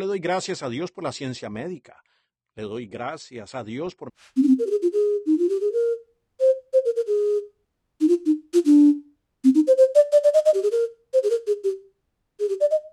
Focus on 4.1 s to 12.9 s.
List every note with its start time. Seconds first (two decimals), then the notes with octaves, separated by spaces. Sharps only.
4.37 C4
4.43 D4
4.48 C4
4.59 A#4
4.67 G4
4.71 G#4
4.82 F4
4.93 G#4
5.26 D#4
5.38 F4
5.49 G4
5.61 G#4
5.72 A#4
6.40 C5
6.73 C5
6.85 A#4
6.96 A#4
7.07 G#4
8.01 D#4
8.08 F4
8.26 D#4
8.54 F4
8.66 D4
9.44 C4
9.55 D#4
9.67 C5
9.78 C5
9.95 D5
10.12 D5
10.24 D5
10.34 D#5
10.45 D#5
10.54 G4
10.63 G#4
10.72 A#4
11.13 C5
11.23 G#4
11.30 A#4
11.47 G#4
11.64 G4
12.40 G#4
12.49 G4
12.60 D5
12.71 D#5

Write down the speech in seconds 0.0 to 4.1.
le doy gracias a Dios por la ciencia médica. Le doy gracias a Dios por